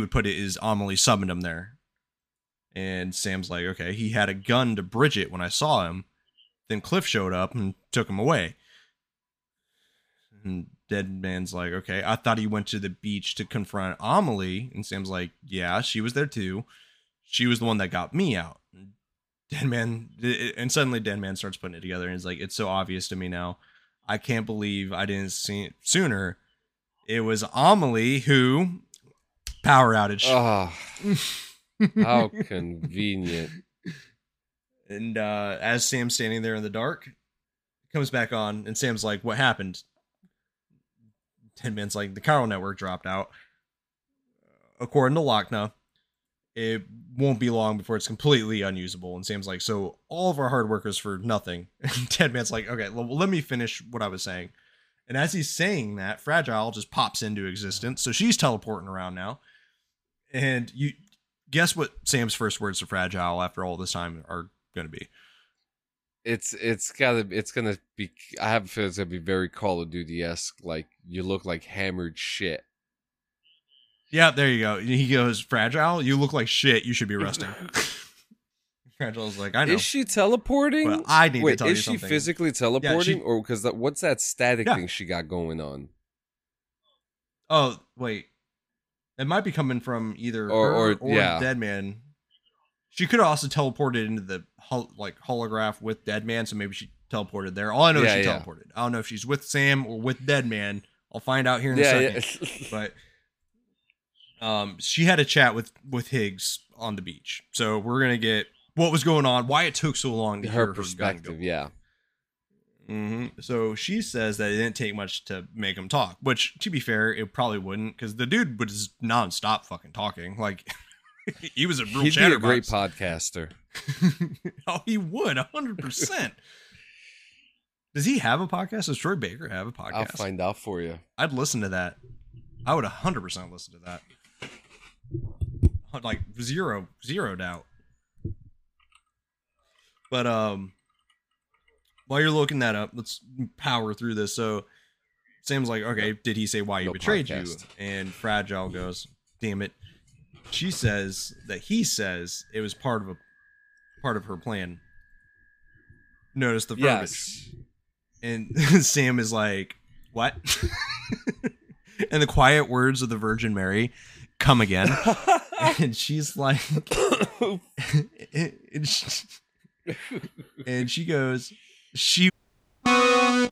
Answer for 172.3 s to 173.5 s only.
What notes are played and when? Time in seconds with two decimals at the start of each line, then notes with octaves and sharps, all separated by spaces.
172.86 B3 C4 C#6 D#6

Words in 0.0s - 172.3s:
would put it is Amelie summoned him there. And Sam's like, okay, he had a gun to Bridget when I saw him. Then Cliff showed up and took him away. And Dead Man's like, okay, I thought he went to the beach to confront Amelie. And Sam's like, yeah, she was there too. She was the one that got me out. Dead Man, and suddenly Dead Man starts putting it together and he's like, it's so obvious to me now. I can't believe I didn't see it sooner. It was Amelie who power outage. Ah, how convenient. And uh, as Sam's standing there in the dark, comes back on, and Sam's like, "What happened?" Ten minutes like, "The chiral network dropped out." According to Lockne, it won't be long before it's completely unusable. And Sam's like, "So all of our hard work is for nothing." And Ten Man's like, "Okay, let me finish what I was saying." And as he's saying that, Fragile just pops into existence. So she's teleporting around now. And you guess what Sam's first words to Fragile after all this time are going to be? It's it's gotta it's gonna be. I have a feeling it's gonna be very Call of Duty esque. Like you look like hammered shit. Yeah, there you go. He goes, Fragile, you look like shit. You should be resting. Fragile's like, I know. Is she teleporting? Well, I need to Wait, tell is you she physically teleporting, she- or because what's that static Yeah. thing she got going on? oh, wait. It might be coming from either Or- her or- or, yeah. Dead Man. She could have also teleported into the hol- like holograph with Dead Man, so maybe she teleported there. All I know Yeah, is she yeah. teleported. I don't know if she's with Sam or with Dead Man. I'll find out here in a second. yeah. but um she had a chat with with Higgs on the beach. So we're gonna get what was going on, why it took so long to her perspective. Yeah, hmm So she says that it didn't take much to make him talk, which, to be fair, it probably wouldn't because the dude was nonstop fucking talking. Like, he was a real he'd be a great podcaster. oh, he would, 100%. Does he have a podcast? Does Troy Baker have a podcast? I'll find out for you. I'd listen to that. I would 100% listen to that. Like, zero, zero doubt. But, um, while you're looking that up, let's power through this. So, Sam's like, okay, did he say why he No betrayed podcast. you? And Fragile goes, damn it. She says that he says it was part of a part of her plan. Notice the verbiage. Yes. And Sam is like, what? and the quiet words of the Virgin Mary come again. and she's like, and, she, and she goes, she